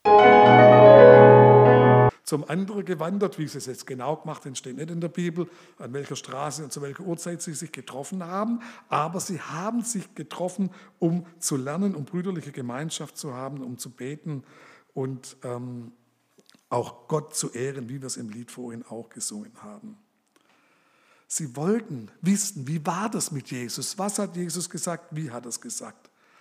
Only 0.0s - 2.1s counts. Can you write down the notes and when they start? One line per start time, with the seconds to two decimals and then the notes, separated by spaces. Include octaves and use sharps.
0.05 G#3 G#5
0.19 F#5
0.23 B3
0.32 G#5
0.41 B2 F#5
0.58 B2 D#5
0.72 D#5
0.77 G#3
0.85 C#5
0.94 B3 B4
1.12 B2 G#4
1.30 B2
1.48 G#3
1.65 B3
1.83 B2